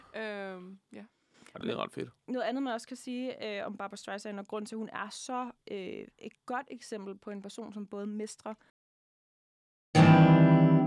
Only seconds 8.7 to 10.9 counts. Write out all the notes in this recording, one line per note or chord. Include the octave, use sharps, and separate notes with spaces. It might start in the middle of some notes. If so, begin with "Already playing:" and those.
D#3 E3 G3 C4 D4 E4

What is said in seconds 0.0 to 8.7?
Øhm, ja. Ja, det er ret fedt. Noget andet, man også kan sige øh, om Barbara Streisand, og grund til, at hun er så øh, et godt eksempel på en person, som både mestrer